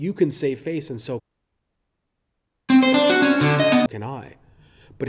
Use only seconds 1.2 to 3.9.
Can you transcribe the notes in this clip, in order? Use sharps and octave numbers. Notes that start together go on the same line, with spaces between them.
C4
C5
D4
F#4
C#4
D3
D#5
B3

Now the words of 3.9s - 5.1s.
can I. But